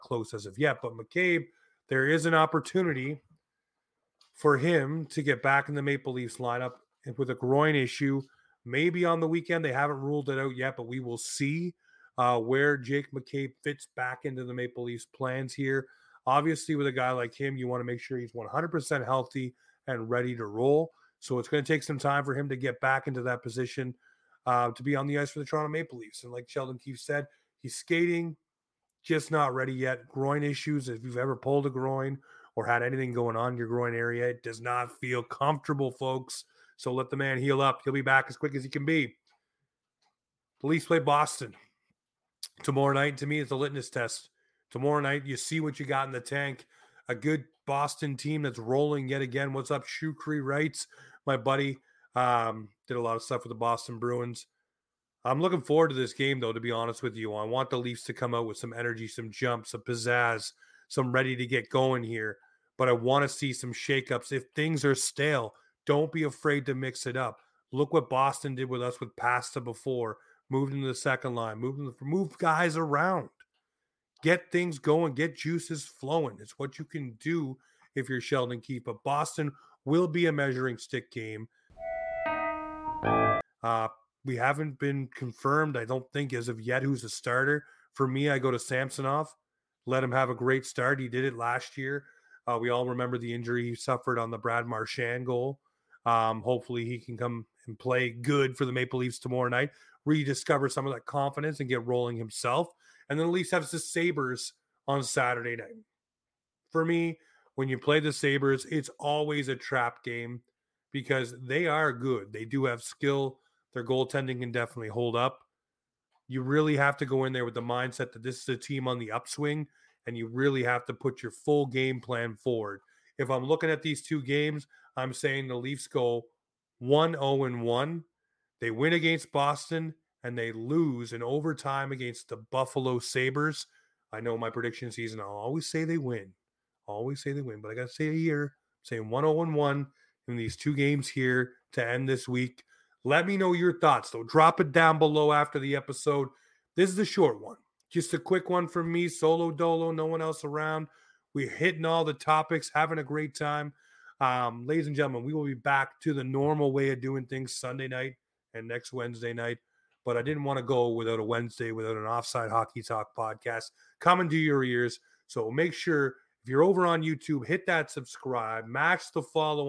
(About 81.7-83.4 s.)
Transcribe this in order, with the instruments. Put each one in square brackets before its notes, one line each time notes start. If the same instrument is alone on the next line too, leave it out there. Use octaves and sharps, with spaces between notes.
[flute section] E5 F#5
[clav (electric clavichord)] D#4
[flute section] A#5
[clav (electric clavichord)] A1 G5 G#5 [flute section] D#5 E5 D6